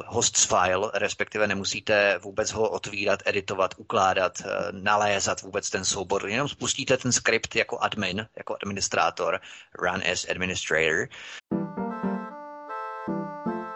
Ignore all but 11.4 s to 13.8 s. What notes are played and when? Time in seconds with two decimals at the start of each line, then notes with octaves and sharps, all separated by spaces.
11.51 E3 G3 D4
11.77 G3 A#3
11.90 A4 C5 E5
12.03 G3 A#3
12.29 D4
12.68 A4 C5 E5
13.07 E3 G3 D4
13.46 F3 A3 A4 C5 E5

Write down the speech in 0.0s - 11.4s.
hosts file, respektive nemusíte vůbec ho otvírat, editovat, ukládat, eh, nalézat vůbec ten soubor, jenom spustíte ten skript jako admin, jako administrátor, run as administrator